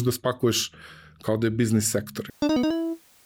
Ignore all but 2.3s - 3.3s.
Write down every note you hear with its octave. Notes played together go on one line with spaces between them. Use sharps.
D4
D#4
B3
D#4
E4